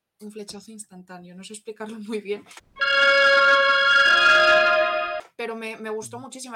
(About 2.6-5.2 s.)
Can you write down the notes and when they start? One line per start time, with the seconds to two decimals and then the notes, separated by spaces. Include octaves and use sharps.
2.81 C#5 F6 G#6
4.08 F4 D#5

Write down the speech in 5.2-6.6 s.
pero me, me gustó muchísimo.